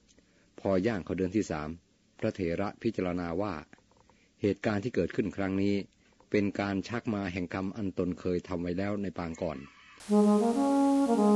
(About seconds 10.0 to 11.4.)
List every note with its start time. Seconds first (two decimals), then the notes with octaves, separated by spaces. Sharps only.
10.09 G#3
10.24 G#3
10.39 A#3
10.54 C#4
11.07 A#3
11.16 G#3